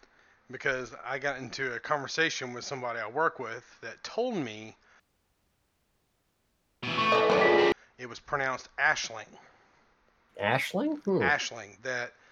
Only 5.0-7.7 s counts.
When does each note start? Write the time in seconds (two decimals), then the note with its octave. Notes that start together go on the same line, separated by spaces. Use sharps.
6.83 B2 E3
6.98 A3 C#6
7.12 E3 A4 D#5
7.30 F#2 G4 C5 D5
7.41 F4 G#4 B6
7.58 C4 D4